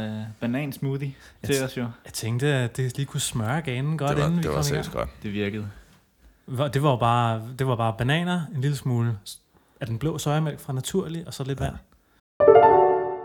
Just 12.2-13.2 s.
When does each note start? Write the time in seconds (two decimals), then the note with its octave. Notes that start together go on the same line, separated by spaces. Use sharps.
12.40 D5
12.48 A4
12.55 F5
12.63 A5
12.70 F#4